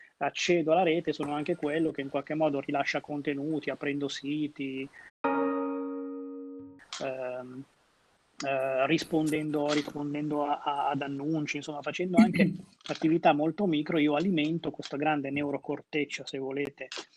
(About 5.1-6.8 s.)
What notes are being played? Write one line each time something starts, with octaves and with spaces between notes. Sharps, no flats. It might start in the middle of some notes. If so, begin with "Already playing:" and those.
C#4 A#4 D#6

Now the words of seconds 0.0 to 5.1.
accedo alla rete sono anche quello che in qualche modo rilascia contenuti, aprendo siti,